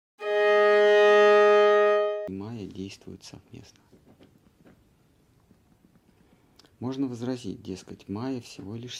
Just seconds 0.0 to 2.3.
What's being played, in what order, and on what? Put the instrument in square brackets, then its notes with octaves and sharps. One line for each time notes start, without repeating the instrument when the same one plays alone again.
[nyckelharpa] G#4 D#5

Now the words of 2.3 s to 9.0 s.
и Майя действуют совместно. Можно возразить, дескать, Майя всего лишь